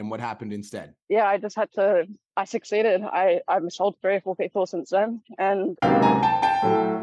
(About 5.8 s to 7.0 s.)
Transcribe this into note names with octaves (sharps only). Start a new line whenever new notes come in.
C#2 C3 D#3 F#3 A#3 F5 G5
G#5 A#5
G5 A5
G5 A5
A2 F#3 A3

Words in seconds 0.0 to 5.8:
and what happened instead? yeah, I just had to. I succeeded. I I've sold three or four people since then, and